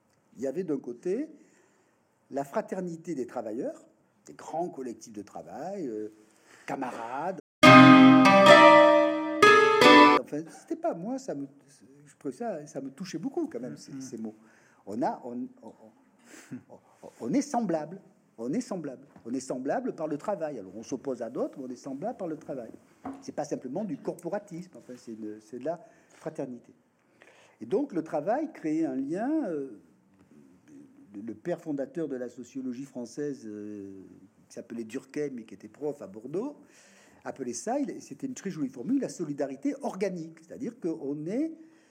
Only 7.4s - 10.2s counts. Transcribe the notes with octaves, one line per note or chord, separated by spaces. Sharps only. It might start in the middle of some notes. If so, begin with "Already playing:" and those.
C3 F3 C4 D#4
G3
D#4 D5 E5
G#4 A4
D4 F#4 A4 B4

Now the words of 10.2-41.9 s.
Enfin, c'était pas moi, ça me, je trouvais ça, ça me touchait beaucoup quand même ces, mm-hmm. mots. On a, on, on, est semblable, on est semblable, on est semblable par le travail. Alors on s'oppose à d'autres, mais on est semblable par le travail. C'est pas simplement du corporatisme, enfin c'est de, de, la fraternité. Et donc le travail créait un lien. Euh, le père fondateur de la sociologie française, euh, qui s'appelait Durkheim, mais qui était prof à Bordeaux, appelait ça, c'était une très jolie formule, la solidarité organique, c'est-à-dire qu'on est,